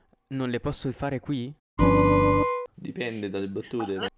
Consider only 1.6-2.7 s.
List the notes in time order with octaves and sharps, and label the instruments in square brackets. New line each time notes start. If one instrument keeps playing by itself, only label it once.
[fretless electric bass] G1 F3 C#4 [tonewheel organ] D4 [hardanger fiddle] B4 [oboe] C6